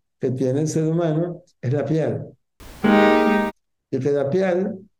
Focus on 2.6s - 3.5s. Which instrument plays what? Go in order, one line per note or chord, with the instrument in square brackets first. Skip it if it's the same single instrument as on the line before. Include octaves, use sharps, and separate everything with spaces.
[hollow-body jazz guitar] G#3 A#3 [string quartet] D#4 G4